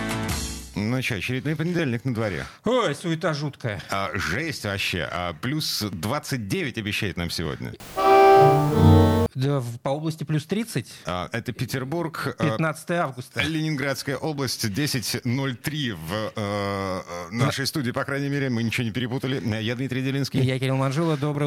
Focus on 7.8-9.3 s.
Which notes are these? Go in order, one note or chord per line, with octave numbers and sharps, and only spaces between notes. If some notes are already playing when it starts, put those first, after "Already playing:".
E4 G4 D5
D3
F#2 D#3 A3 A#3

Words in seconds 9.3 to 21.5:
Да, в- по области плюс 30. А, это Петербург. а, 15 августа. Ленинградская область, 10.03 в э, э, нашей студии, по крайней мере, мы ничего не перепутали. Я Дмитрий Делинский. Я Кирилл Манжула. Доброе